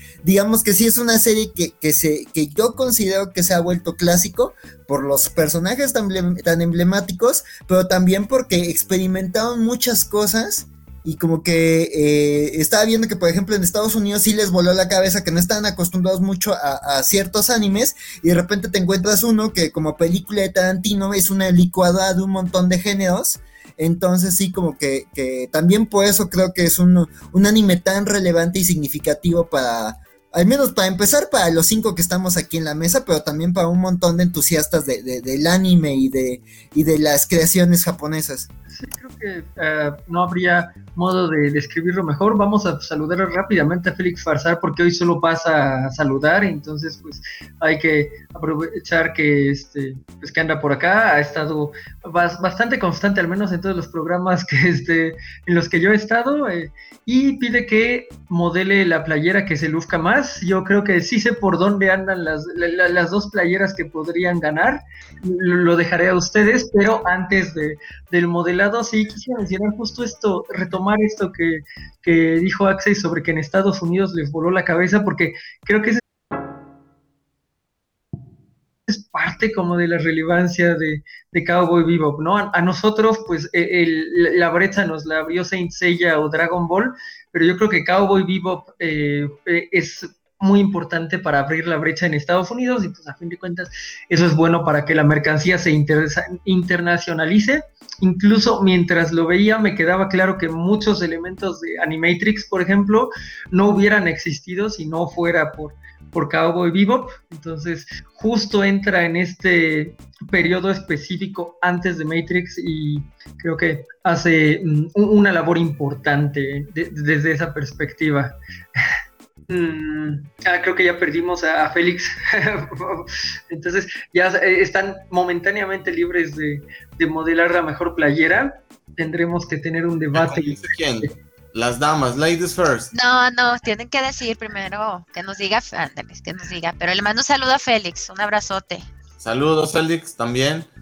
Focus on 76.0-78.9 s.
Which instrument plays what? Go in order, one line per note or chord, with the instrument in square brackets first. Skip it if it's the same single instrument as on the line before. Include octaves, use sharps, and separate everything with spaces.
[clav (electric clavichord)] D#2 C#3 F3 C#4 E4 E5